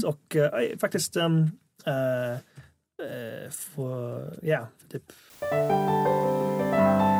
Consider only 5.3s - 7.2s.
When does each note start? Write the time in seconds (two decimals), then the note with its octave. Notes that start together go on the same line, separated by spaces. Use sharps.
5.42 D5
5.51 D3 E5
5.69 G3 G5
5.87 D3 A5
6.05 G3 C5
6.23 C4
6.41 G3
6.59 C4 D5
6.72 E5
6.78 G2
6.86 G5
6.99 A5